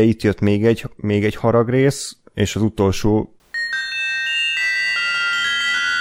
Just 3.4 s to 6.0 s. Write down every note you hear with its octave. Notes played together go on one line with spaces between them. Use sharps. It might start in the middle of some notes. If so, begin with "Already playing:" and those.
A#6
G6
E7
F7
B6
B6
F6
F6
G7
G#6
B6
F#6